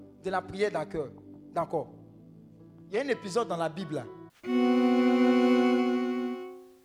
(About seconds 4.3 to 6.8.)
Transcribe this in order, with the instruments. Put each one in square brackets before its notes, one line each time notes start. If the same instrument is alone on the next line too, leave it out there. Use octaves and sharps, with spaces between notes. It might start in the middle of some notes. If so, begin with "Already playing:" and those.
[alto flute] B3 [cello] C4 F#4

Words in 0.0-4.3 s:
de la prière d'accord? D'accord. Il y a un épisode dans la Bible là,